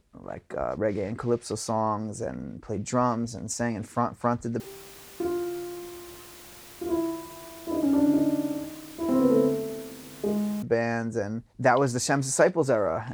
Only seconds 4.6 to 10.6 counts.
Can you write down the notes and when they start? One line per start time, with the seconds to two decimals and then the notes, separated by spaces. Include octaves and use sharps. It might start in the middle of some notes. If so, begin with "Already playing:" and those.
Already playing: G4
5.20 F4
6.81 F4
6.89 E4
7.67 E4
7.71 D#4
7.83 C#4
7.93 D4
8.13 D#4
8.98 E4
9.09 C4
9.20 B3
9.30 A3
10.23 G#3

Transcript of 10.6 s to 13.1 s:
band. And that was the Shem's Disciples era.